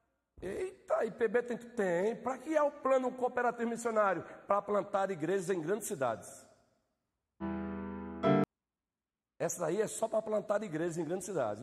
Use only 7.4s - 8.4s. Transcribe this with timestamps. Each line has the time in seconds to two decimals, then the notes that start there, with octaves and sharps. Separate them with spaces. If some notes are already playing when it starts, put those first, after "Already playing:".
Already playing: E2 G3 E4
8.23 D3 G3 A#3 E5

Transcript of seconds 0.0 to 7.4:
Eita, IPB tem, tem. Para que é o plano cooperativo missionário? Para plantar igrejas em grandes cidades.